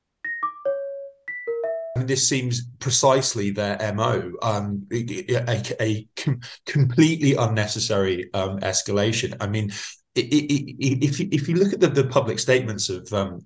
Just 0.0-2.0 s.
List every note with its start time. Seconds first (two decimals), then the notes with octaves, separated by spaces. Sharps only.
0.25 A#6
0.43 D6
0.65 C#5
1.28 B6
1.47 A#4
1.64 E5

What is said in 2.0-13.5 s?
mean, this seems precisely their MO, um, a, a com- completely unnecessary um, escalation. I mean, if you, if you look at the, the public statements of, um,